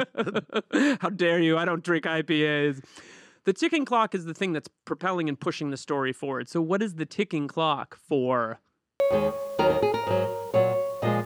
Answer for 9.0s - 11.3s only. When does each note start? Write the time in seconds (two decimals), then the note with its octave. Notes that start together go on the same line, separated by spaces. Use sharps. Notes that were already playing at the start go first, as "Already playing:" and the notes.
Already playing: C#5
9.10 D#2 D#3 G#3
9.59 D#2 D#3 F#3 A#4
9.70 A#4
9.82 G#4
9.94 A#4
10.07 G#2 F#3
10.54 A#2 F#3 C#5
11.02 A#2 F3 G#3 D#5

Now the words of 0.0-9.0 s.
How dare you? I don't drink IPAs. The ticking clock is the thing that's propelling and pushing the story forward. So what is the ticking clock for?